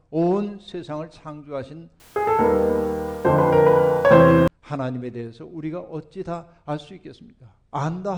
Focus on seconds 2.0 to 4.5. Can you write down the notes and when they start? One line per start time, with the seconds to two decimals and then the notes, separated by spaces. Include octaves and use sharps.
2.16 G#4
2.27 A4
2.39 D#2 D#3 G3 B3 A#4
3.25 F1 F2 D3 F3 C5
3.38 B4
3.52 A#4
3.66 B4
4.05 C#5
4.11 E2 C3 E3 C5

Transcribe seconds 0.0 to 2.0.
온 세상을 창조하신